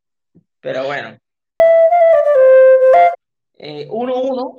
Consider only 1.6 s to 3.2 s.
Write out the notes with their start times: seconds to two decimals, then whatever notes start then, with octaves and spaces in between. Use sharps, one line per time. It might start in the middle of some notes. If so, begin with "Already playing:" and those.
Already playing: E5
1.90 F5
2.00 E5
2.12 D5
2.23 D5
2.35 C5
2.79 C5
2.93 F5